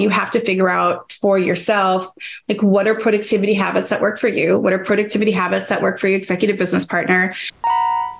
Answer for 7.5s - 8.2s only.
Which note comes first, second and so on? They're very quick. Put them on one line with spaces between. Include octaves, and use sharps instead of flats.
A#5 F#5 B5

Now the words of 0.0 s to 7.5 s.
You have to figure out for yourself, like, what are productivity habits that work for you? What are productivity habits that work for your executive business partner?